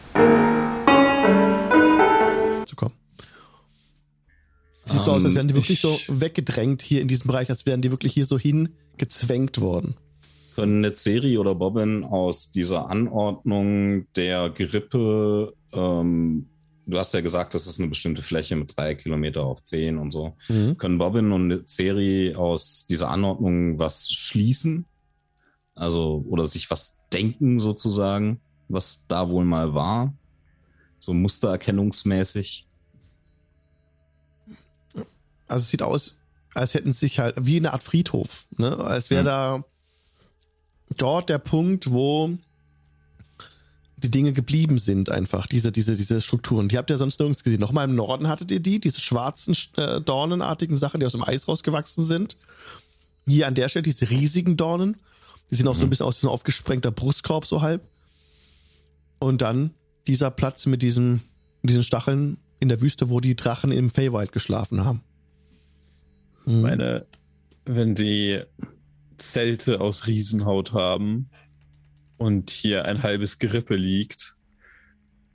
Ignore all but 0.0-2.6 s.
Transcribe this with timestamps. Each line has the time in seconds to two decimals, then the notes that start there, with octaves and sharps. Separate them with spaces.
0.15 G#1 A#3
0.87 C#4
1.23 G3 A3
1.71 D#4 B4
1.99 G4 A4
2.20 A3